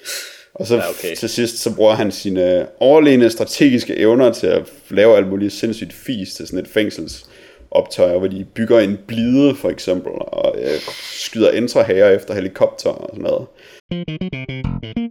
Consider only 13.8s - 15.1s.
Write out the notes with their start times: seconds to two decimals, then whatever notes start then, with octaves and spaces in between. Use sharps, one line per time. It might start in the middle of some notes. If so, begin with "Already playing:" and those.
13.91 F3
14.08 D#3
14.21 F#3
14.33 C3
14.49 C3
14.64 F1
14.83 A2
14.96 A#3